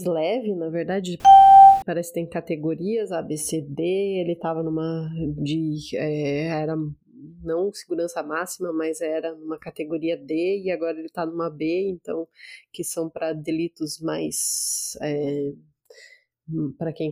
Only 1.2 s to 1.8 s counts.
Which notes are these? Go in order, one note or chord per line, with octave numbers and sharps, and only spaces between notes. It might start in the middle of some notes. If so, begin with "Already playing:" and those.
G5